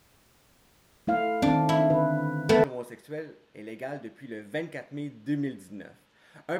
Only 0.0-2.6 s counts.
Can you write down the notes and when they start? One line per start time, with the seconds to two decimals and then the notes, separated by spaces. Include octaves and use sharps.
1.07 A3 E4 F5
1.42 D#3 C4 D4
1.69 E4
1.90 D3 B4
2.49 A3 B3 A4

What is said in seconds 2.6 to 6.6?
homosexuel est légal depuis le 24 mai 2019. Un